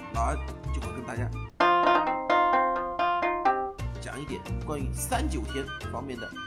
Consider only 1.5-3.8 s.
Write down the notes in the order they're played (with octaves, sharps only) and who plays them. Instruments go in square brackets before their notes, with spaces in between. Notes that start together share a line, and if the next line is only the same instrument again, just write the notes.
[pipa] F3 F4
D#4
F4
D#4
C4
D#4 F4
C4
F3
F3 F4
D#4 F4
C4 G4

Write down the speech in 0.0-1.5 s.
老安就会跟大家